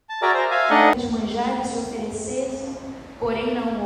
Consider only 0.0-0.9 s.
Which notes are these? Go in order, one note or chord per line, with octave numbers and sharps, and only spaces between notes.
A5
F#4 G#4 A#4 D5 E5 A#5
C5 A#5
E5 F5 G#5
A3 D4 D#4 D#5 F#5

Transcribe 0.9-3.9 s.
de manjares se oferecesse, porém não